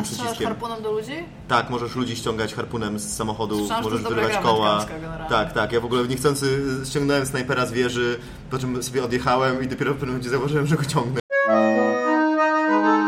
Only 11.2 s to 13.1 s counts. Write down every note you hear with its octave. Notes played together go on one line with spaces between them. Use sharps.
C#5
A2
E5
D#5
B3
D#4
D#4 D#5
D#5
G#3 B4
A4